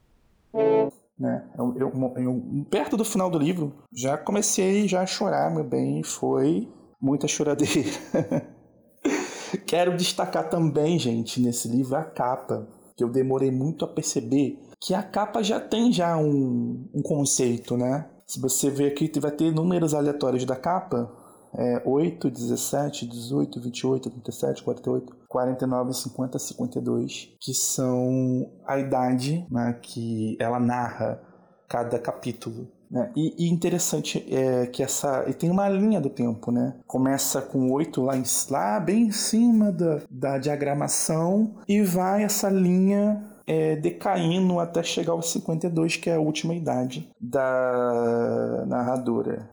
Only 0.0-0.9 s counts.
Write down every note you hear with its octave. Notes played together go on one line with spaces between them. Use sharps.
C#3 E3 A3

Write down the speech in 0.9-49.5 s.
né? Eu, eu, eu, perto do final do livro, já comecei já a chorar, meu bem, foi muita choradeira. Quero destacar também, gente, nesse livro a capa, que eu demorei muito a perceber que a capa já tem já um, um conceito, né? Se você ver aqui, vai ter números aleatórios da capa, é 8, 17, 18, 28, 37, 48, 49, 50, 52, que são a idade né, que ela narra cada capítulo. Né? E, e, interessante é que essa. E tem uma linha do tempo, né? Começa com 8 lá, em, lá bem em cima da, da diagramação e vai essa linha é, decaindo até chegar aos 52, que é a última idade da narradora.